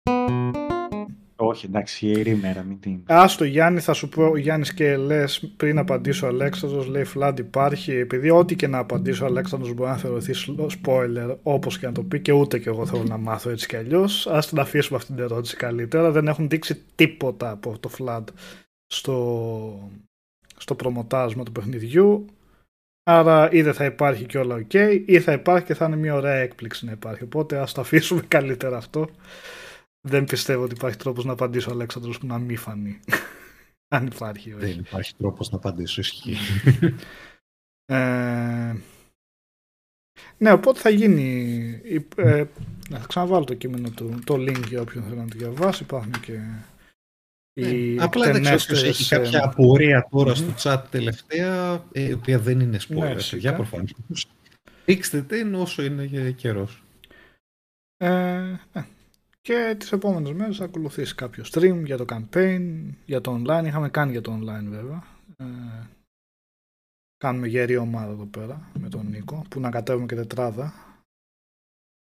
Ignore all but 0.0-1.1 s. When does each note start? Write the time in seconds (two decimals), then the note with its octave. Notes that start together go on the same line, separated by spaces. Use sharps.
0.07 B3
0.28 B2
0.54 D4
0.70 F4
0.92 G#3